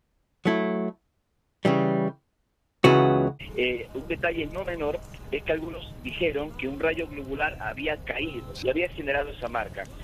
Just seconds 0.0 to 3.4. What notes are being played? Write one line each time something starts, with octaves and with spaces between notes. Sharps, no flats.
F#3 A3 E4
C#3 E3 G3
C#2 C#3 E3 B3 F#4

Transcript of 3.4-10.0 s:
eh, un detalle no menor es que algunos dijeron que un rayo globular había caído y había generado esa marca.